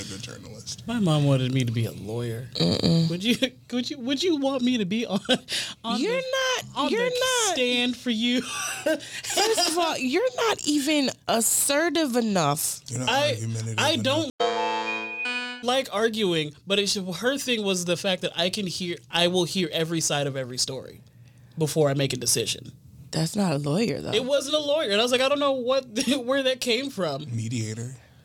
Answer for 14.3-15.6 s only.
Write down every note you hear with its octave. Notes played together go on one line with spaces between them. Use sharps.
A2 A#4 B4 F5
A5
D#7
B3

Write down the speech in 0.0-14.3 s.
a good journalist. My mom wanted me to be a lawyer. Would you? Would you? Would you want me to be on? on You're the, not on you're the not stand for you. first of all, you're not even assertive enough. You're not I I enough. don't